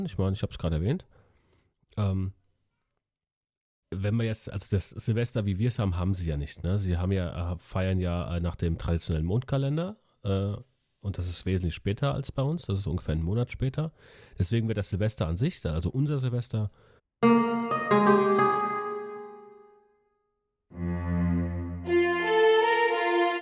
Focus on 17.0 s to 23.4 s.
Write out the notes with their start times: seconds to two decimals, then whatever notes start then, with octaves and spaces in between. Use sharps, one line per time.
17.23 A#3
17.71 D#5
17.91 G#3
18.07 G4
18.38 G#4
20.73 F2
21.88 F4
22.25 A4
22.64 A#4
22.94 F4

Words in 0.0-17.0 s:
Ich meine, ich habe es gerade erwähnt. Ähm, wenn wir jetzt, also das Silvester, wie wir es haben, haben sie ja nicht. Ne? Sie haben ja, äh, feiern ja äh, nach dem traditionellen Mondkalender äh, und das ist wesentlich später als bei uns. Das ist ungefähr einen Monat später. Deswegen wird das Silvester an sich, also unser Silvester,